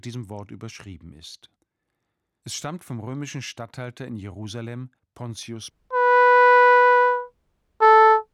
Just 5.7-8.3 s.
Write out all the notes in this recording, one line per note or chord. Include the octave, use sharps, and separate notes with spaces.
B4
A4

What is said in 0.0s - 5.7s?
diesem Wort überschrieben ist. Es stammt vom römischen Statthalter in Jerusalem, Pontius